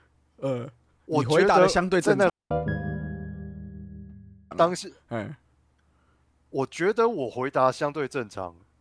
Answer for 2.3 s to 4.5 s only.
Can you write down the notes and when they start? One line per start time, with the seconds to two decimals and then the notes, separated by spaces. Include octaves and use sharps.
2.51 D#2 A#3 B4 D5 F5
2.66 D#2 G#2 G3 G#6